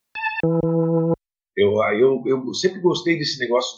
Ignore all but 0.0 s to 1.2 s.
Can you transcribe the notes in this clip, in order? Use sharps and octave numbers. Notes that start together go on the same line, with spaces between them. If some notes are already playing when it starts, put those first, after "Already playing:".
A5
E3
E3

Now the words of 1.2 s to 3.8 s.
Eu, eu, eu sempre gostei desse negócio